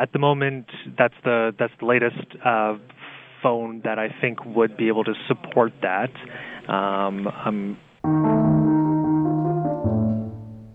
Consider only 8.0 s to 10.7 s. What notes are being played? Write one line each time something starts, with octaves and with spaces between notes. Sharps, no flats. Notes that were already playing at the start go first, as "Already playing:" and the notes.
D#3
A3
D#3
D#4
D#4
D#3
F4
F4
D4
A2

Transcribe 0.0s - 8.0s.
At the moment, that's the that's the latest uh, phone that I think would be able to support that. Um, I'm